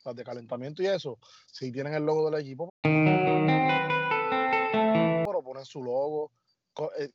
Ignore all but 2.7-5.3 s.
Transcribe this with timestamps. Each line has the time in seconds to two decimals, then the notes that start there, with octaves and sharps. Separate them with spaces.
2.85 D#3
3.06 F#3
3.27 D#3
3.48 C4
3.69 B4
3.90 B4
4.11 A4
4.32 C4
4.53 A4
4.74 A3
4.95 E3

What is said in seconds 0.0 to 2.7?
las de calentamiento y eso, sí tienen el logo del equipo,